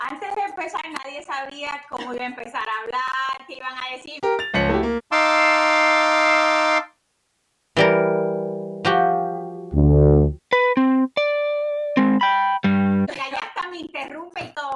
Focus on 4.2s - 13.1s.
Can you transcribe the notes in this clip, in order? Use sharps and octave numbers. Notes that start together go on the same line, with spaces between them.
G4 A#4
A6 F7
C#2 F3 C#5 B6 C#7 F#7
A3 E4 F#4 G4
A#3
D#4 F5 A5 C6 D6 E6
E3 G3 A#4
F3 F#4 G4
D2
B4
C4
D5
G#3 C4
G5 B5
G2 G3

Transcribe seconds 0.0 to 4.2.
Antes de empezar, nadie sabía cómo iba a empezar a hablar, qué iban a decir.